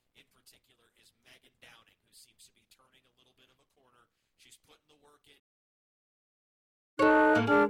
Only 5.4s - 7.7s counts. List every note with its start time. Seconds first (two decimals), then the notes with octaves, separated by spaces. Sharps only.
6.99 D#4 A4 C#5 F#6
7.35 A2 A#3
7.47 G#3 D4 G#4 F6